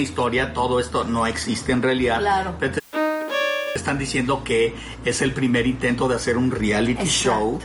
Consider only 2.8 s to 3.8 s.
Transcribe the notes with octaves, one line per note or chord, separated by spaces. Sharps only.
D#4
C#5 D5